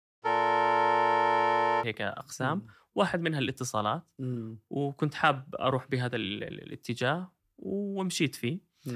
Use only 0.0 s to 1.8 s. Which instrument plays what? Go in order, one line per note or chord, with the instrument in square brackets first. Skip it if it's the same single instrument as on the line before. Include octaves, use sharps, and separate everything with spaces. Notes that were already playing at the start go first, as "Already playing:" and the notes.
[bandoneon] A#2 A4 A#4